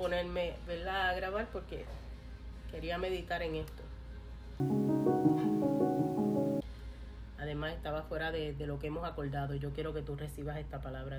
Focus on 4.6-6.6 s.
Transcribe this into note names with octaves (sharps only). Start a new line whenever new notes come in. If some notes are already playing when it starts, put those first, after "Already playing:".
Already playing: C#3 D#4 F#4
G#3
D#4
F#4
D#3
G#3
C#4
F#4
D#3
G#3
C#4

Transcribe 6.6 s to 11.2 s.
Además estaba fuera de, de lo que hemos acordado. Yo quiero que tú recibas esta palabra.